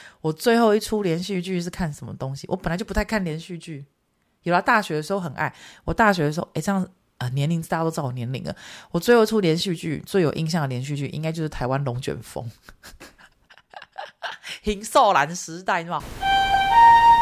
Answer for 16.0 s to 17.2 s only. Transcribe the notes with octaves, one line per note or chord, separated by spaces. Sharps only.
G5
A#5